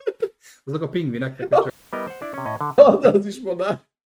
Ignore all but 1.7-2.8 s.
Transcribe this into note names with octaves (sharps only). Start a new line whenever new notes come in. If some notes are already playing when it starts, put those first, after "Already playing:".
G3 B3 E4 A#4 D#5
C5 F#5
D4 E4 D5
C3 C#4
A2 C#4 D#5
D3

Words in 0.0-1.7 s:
Azok a pingvinek.